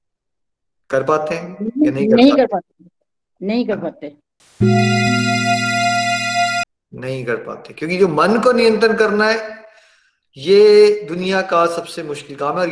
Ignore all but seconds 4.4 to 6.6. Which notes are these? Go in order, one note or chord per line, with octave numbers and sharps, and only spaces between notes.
A#2 G#3 F#4 F5 B6 D#7
B3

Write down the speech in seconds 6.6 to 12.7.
नहीं कर पाते क्योंकि जो मन को नियंत्रण करना है ये दुनिया का सबसे मुश्किल काम है। और